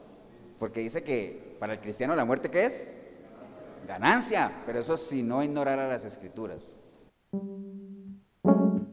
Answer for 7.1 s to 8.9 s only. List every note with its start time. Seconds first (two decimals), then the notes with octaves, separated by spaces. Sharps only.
7.33 G3
8.45 F#3 G#3 A3 C#4